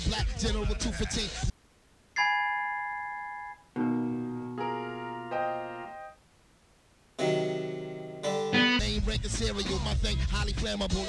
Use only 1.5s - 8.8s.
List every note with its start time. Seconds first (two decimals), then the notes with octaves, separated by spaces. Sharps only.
2.16 G#5 B5 G#6 A6 C7
3.76 B2 D#3 A#3
4.10 A#2
4.58 A#3 F4 G#4 A#4
5.31 C5 D#5 G5
7.19 C3 D#3 F#3
8.24 D3 G3 A4
8.53 B3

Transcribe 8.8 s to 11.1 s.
Name rank and cereal. My thing highly flammable.